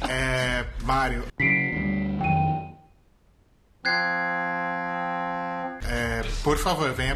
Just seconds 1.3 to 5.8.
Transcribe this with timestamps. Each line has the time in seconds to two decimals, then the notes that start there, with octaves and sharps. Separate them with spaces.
1.40 C#3 F#3 B6 C7 D7
1.73 D2 F#3 G3
2.21 F2 D#3 F#3 G5 D#7
3.85 F3 C4 F#6 G#6 C7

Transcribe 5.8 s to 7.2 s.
é, por favor, venha